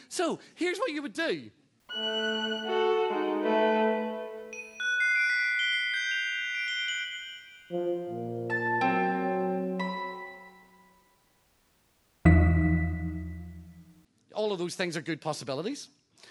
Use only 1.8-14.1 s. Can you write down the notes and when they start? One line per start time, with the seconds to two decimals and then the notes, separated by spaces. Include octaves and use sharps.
1.91 A3 F#6
2.66 F#4 A4
3.11 G#3 D#4
3.42 A3 B4
4.53 D#7
4.80 F#6
5.00 C7
5.16 D7
5.30 B6
5.59 G7
5.72 C7
5.94 G6
6.11 F7
6.55 D7
6.68 G7
6.88 F#7
7.72 F3
8.09 A#2
8.50 A5
8.81 F#3 C4
9.80 B5
12.25 E2 E3 F3 D#4 B6